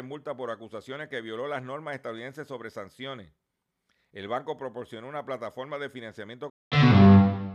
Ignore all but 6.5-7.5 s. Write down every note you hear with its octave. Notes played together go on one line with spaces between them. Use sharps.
D3
B2
G2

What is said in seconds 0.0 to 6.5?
en multa por acusaciones que violó las normas estadounidenses sobre sanciones. El banco proporcionó una plataforma de financiamiento